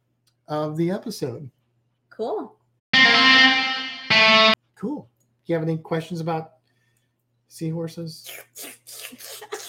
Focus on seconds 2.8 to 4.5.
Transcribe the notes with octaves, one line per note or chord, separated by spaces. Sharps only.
C4
A#3
C4
A3